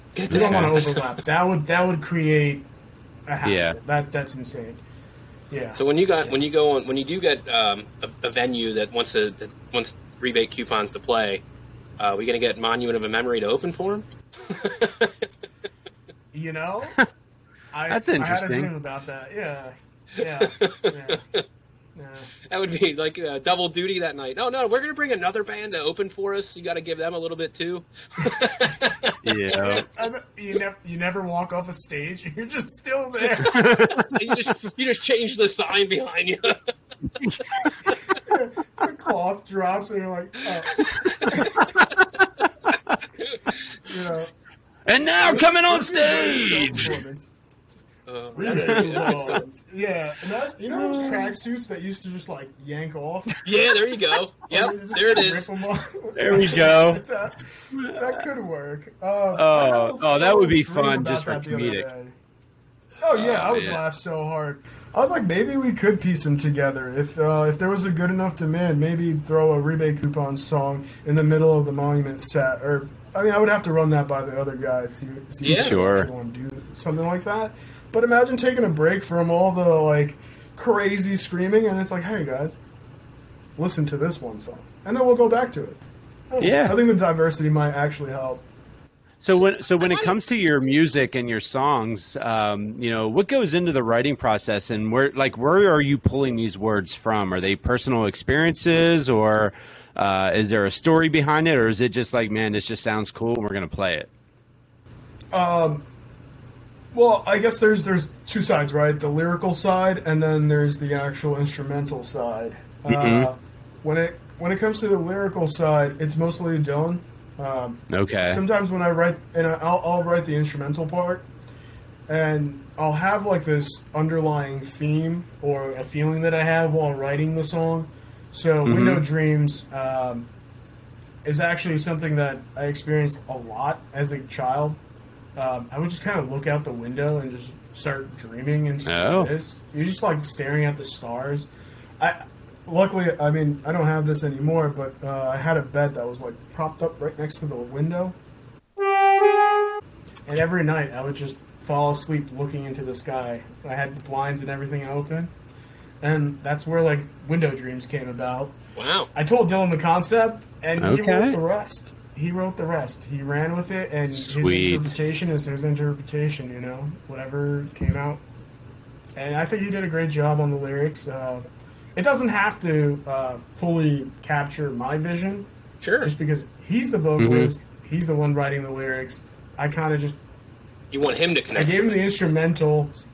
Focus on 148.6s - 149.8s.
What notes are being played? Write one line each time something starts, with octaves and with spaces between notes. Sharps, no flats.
G4
G#4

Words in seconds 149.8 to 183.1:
and every night I would just fall asleep looking into the sky. I had the blinds and everything open, and that's where like window dreams came about. Wow. I told Dylan the concept, and he Okay. wrote the rest. He wrote the rest. He ran with it, and Sweet. his interpretation is his interpretation. You know, whatever came out, and I think he did a great job on the lyrics. Uh, it doesn't have to uh, fully capture my vision, Sure. just because he's the vocalist, Mm-hmm. he's the one writing the lyrics. I kind of just You want him to connect. I gave him the instrumental,